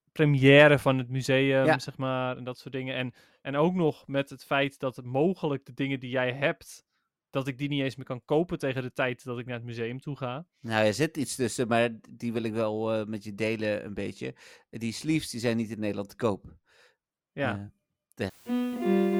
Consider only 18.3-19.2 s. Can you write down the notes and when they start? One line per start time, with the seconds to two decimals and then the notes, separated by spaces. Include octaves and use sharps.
18.47 B3
18.79 G3 F4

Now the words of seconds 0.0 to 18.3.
première van het museum, Ja. zeg maar, en dat soort dingen. En, en ook nog met het feit dat mogelijk de dingen die jij hebt, dat ik die niet eens meer kan kopen tegen de tijd dat ik naar het museum toe ga. Nou, er zit iets tussen, maar die wil ik wel eh, met je delen een beetje. Die sleeves, die zijn niet in Nederland te koop. Ja. Eh, daar